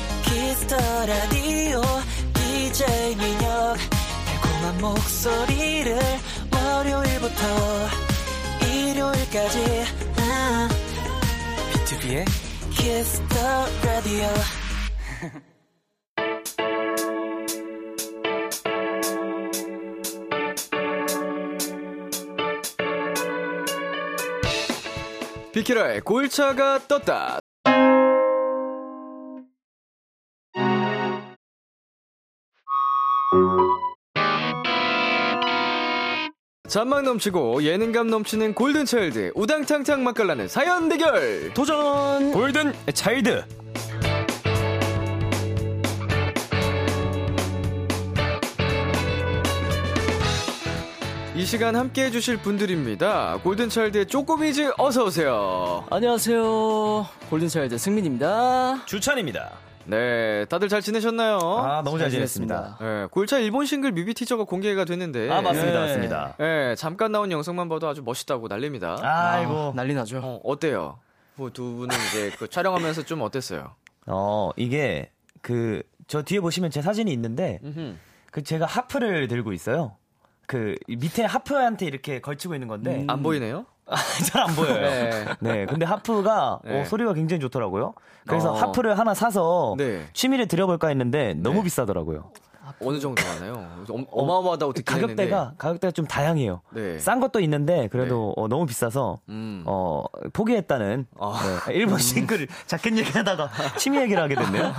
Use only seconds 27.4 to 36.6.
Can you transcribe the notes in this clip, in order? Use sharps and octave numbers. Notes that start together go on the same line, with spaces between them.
C4 D#4 G#5
C3 G#3 F#4 A#5
C#6 D#6
F#2
B5
D#2 G#3 G4 D5
B3 C#6
D2 B3 E4 F4 F6
D#4 B5